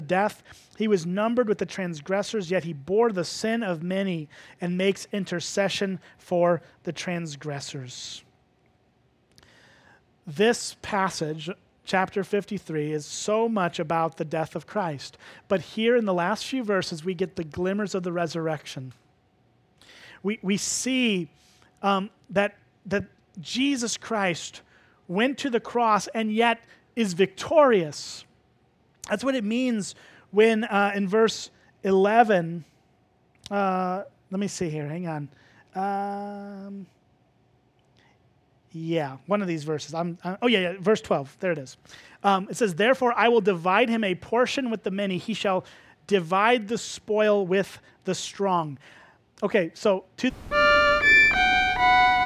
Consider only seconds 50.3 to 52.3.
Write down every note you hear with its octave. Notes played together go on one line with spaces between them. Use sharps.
D5 F6
A6 D7
F#5 G5
F#5 B5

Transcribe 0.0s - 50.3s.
death. He was numbered with the transgressors, yet he bore the sin of many and makes intercession for the transgressors. This passage chapter 53 is so much about the death of Christ. But here in the last few verses, we get the glimmers of the resurrection. We, we see um, that, that Jesus Christ went to the cross and yet is victorious. That's what it means when uh, in verse 11, uh, let me see here, hang on. Um, yeah, one of these verses. I'm, I'm, oh, yeah, yeah, verse 12. There it is. Um, it says, Therefore, I will divide him a portion with the many. He shall divide the spoil with the strong. Okay, so to